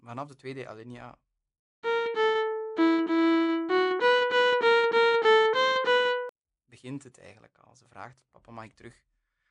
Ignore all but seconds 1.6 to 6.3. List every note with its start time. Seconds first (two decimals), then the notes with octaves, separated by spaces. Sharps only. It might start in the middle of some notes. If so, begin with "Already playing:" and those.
1.85 A#4
2.16 A4
2.77 E4
3.08 E4
3.70 F#4
4.01 B4
4.32 B4
4.62 A#4
4.93 A#4
5.24 A4
5.55 C5
5.86 B4